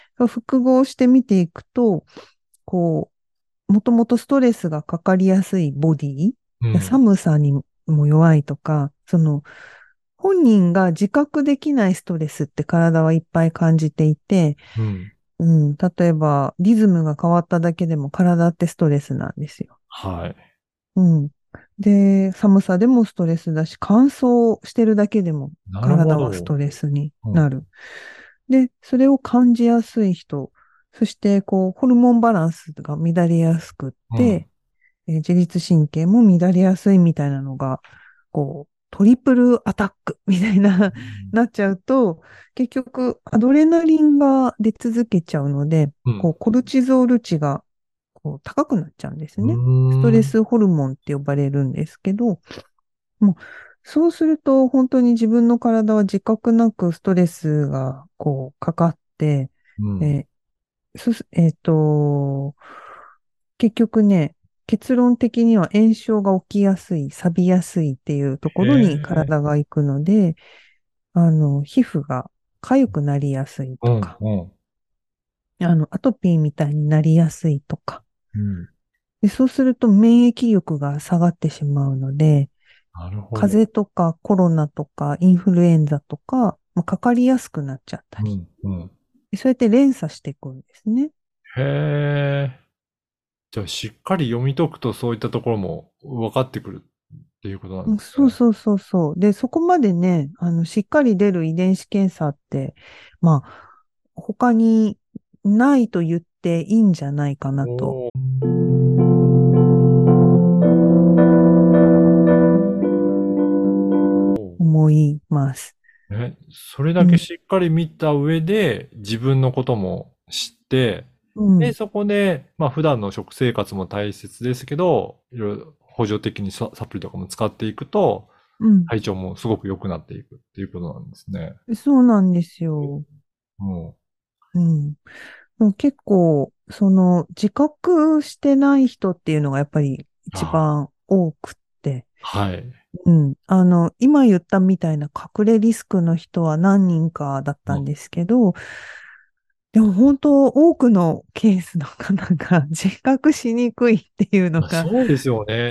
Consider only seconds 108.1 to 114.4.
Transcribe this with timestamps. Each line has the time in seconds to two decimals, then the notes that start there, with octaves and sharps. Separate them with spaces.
108.15 C3
108.42 F3 B3 F4 A4
108.70 C3
108.97 F3 B3 F4 A4
109.24 C3
109.52 F3 B3 F4 A4
109.80 C3
110.06 F3 B3 F4 A4
110.35 F3
110.62 B3 E4 B4 D5
110.90 F3
111.17 B3 E4 B4 D5
111.45 F3
111.72 B3 E4 B4 D5
111.99 F3
112.27 B3 E4 B4 D5
112.54 G3
112.82 D4 F4 B4
113.09 G3
113.37 D4 F4 B4
113.65 G3
113.92 D4 F4 B4
114.20 G3